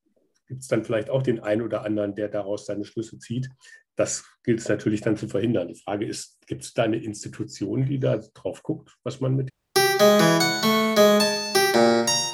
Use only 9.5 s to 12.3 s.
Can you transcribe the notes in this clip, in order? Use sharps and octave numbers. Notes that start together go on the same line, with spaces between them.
G4
G#3
E3
F#5
A3
G#3
A5
G4
A#2
A#5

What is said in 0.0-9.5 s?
gibt es dann vielleicht auch den einen oder anderen, der daraus seine Schlüsse zieht. Das gilt es natürlich dann zu verhindern. Die Frage ist, gibt es da eine Institution, die da drauf guckt, was man mit